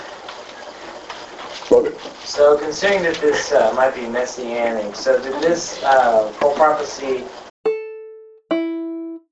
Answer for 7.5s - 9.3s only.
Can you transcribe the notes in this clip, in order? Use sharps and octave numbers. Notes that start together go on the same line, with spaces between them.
A4
E4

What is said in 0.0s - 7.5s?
Logan. So considering that this uh, might be messianic, so did this uh, whole prophecy